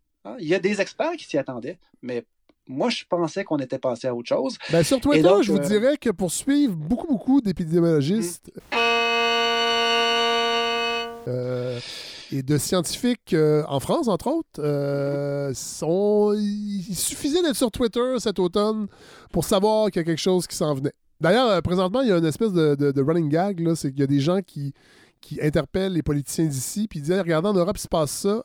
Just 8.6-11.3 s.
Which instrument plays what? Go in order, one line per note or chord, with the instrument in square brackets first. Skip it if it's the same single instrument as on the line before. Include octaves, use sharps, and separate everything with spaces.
[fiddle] A#3 F#6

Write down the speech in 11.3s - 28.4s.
euh, et de scientifiques euh, en France, entre autres, sont... il suffisait d'être sur Twitter cet automne pour savoir qu'il y a quelque chose qui s'en venait. D'ailleurs, euh, présentement, il y a une espèce de, running gag, là, c'est qu'il y a des gens qui, qui interpellent les politiciens d'ici, puis ils disent Regardez, en Europe, il se passe ça.